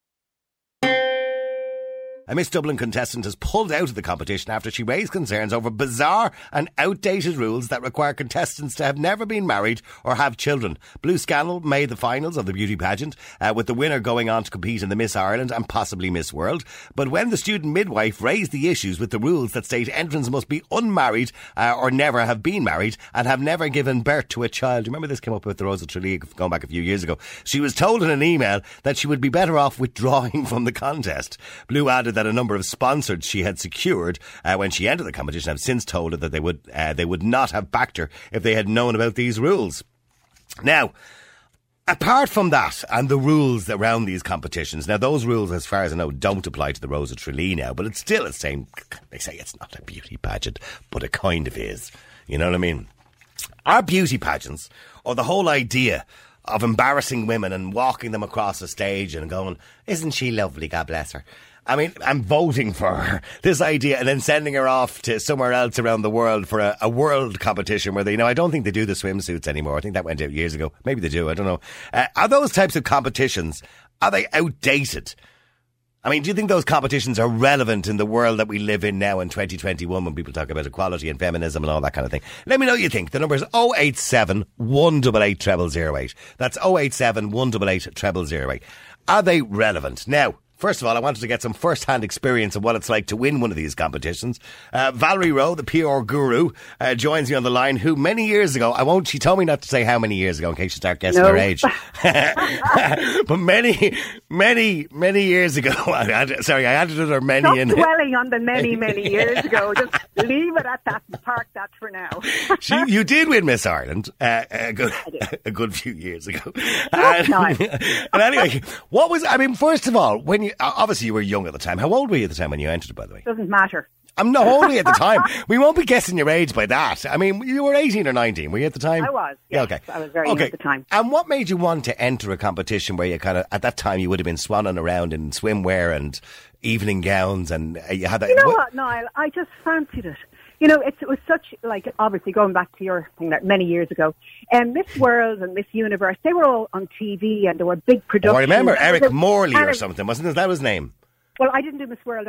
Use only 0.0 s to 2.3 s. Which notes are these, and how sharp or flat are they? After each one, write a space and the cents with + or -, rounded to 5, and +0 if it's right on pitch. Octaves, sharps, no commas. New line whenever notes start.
C4 -10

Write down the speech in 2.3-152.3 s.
A Miss Dublin contestant has pulled out of the competition after she raised concerns over bizarre and outdated rules that require contestants to have never been married or have children. Blue Scannell made the finals of the beauty pageant, uh, with the winner going on to compete in the Miss Ireland and possibly Miss World. But when the student midwife raised the issues with the rules that state entrants must be unmarried uh, or never have been married and have never given birth to a child, remember this came up with the Rose of Tralee going back a few years ago. She was told in an email that she would be better off withdrawing from the contest. Blue added that a number of sponsors she had secured uh, when she entered the competition have since told her that they would uh, they would not have backed her if they had known about these rules. Now. Apart from that and the rules around these competitions, now those rules, as far as I know, don't apply to the Rose of Tralee now, but it's still the same. They say it's not a beauty pageant, but it kind of is. You know what I mean? Our beauty pageants, or the whole idea of embarrassing women and walking them across the stage and going, "Isn't she lovely? God bless her." I mean, I'm voting for her. This idea, and then sending her off to somewhere else around the world for a, a world competition where they, you know, I don't think they do the swimsuits anymore. I think that went out years ago. Maybe they do. I don't know. Uh, are those types of competitions are they outdated? I mean, do you think those competitions are relevant in the world that we live in now in 2021 when people talk about equality and feminism and all that kind of thing? Let me know what you think. The number is 087 188 0008. That's 087 188 0008. Are they relevant? Now, First of all, I wanted to get some first-hand experience of what it's like to win one of these competitions. Uh, Valerie Roe, the PR guru, uh, joins me on the line. Who many years ago, I won't. She told me not to say how many years ago in case you start guessing No. her age. but many, many, many years ago. I sorry, I added another many Stop in. dwelling on the many, many years ago. Just leave it at that park that for now. She, you did win Miss Ireland uh, a good a good few years ago. Time? and anyway, what was I mean? First of all, when you obviously you were young at the time. How old were you at the time when you entered? it, By the way, Doesn't matter. I'm not only at the time. We won't be guessing your age by that. I mean, you were 18 or 19. Were you at the time? I was, Yeah. Okay. I was very young okay. at the time. And what made you want to enter a competition where you kind of at that time you would have been swanning around in swimwear and evening gowns and uh, you had that. You know what, Niall? I just fancied it. You know, it's, it was such like obviously going back to your thing that many years ago, and Miss World and Miss Universe, they were all on TV and there were big Oh, productions. I remember Eric Morley and or something, wasn't it? That was his name. Well, I didn't do Miss World.